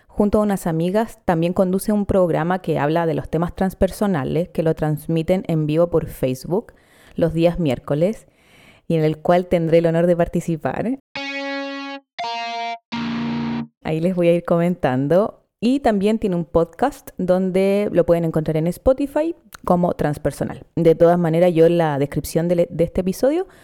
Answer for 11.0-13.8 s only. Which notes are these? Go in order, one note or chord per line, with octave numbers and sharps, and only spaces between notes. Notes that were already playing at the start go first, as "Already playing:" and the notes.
C#4
F5 A#5
D3 A#3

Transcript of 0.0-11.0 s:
junto a unas amigas, también conduce un programa que habla de los temas transpersonales, que lo transmiten en vivo por Facebook los días miércoles y en el cual tendré el honor de participar.